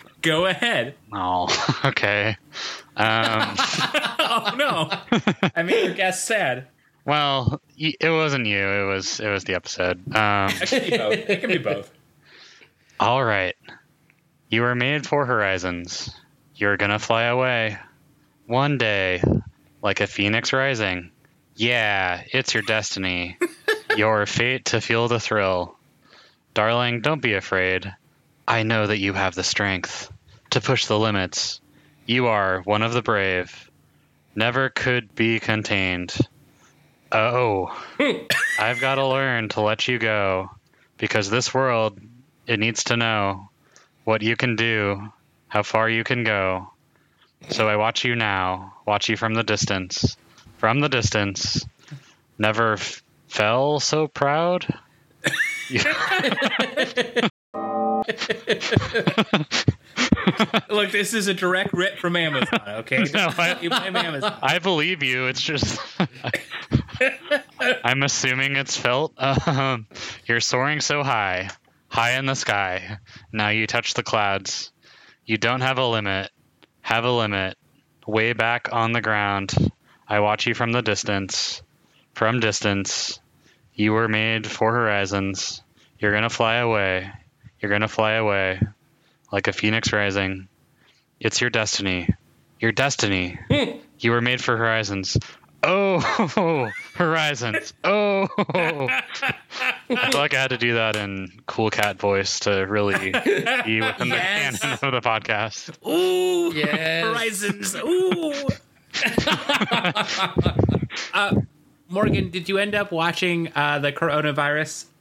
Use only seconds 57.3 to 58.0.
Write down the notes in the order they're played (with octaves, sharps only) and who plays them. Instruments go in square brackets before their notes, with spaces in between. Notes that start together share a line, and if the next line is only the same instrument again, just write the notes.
[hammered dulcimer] A2 G3 C4 D#5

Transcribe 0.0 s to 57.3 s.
go ahead. Oh, okay. Um, Oh no, I made your guest sad. well, it wasn't you. It was it was the episode. Um, It can be both. It can be both. all right. You were made for horizons. You're gonna fly away one day, like a phoenix rising. Yeah, it's your destiny. your fate to feel the thrill. Darling, don't be afraid. I know that you have the strength to push the limits. You are one of the brave. Never could be contained. Oh, I've got to learn to let you go because this world, it needs to know what you can do, how far you can go. So I watch you now, watch you from the distance. From the distance, never f- fell so proud.